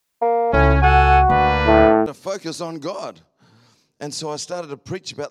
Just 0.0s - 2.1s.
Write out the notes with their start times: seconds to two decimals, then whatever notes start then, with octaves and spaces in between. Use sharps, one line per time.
0.22 A#3
0.53 C#2 A2 C#4
0.82 F#4 A4 F#5 G#5
1.29 D2 A#3 D4 B4
1.67 A2 A3